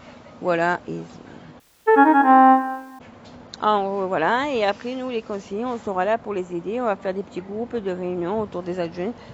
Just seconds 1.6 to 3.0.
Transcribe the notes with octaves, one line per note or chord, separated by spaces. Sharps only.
A4
C#4
D#4
C#4
C4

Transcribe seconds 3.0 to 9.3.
en, voilà. Et après, nous, les conseillers, on sera là pour les aider. On va faire des petits groupes de réunions autour des adjoints